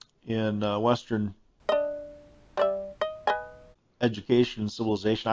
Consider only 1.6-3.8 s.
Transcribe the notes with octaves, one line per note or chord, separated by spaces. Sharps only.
D4 D#5
G3 D5 E5
D#5
B4 D#5 G#5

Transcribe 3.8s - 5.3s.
education and civilization.